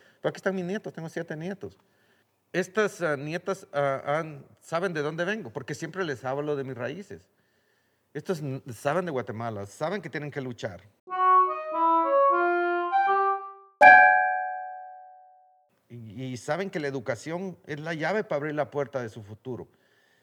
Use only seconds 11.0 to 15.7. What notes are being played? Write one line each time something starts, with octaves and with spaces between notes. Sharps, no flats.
F#4
D#5
E4
C#5
F4
G5
G4
D5 F#5 G#5 G6 G#6 D7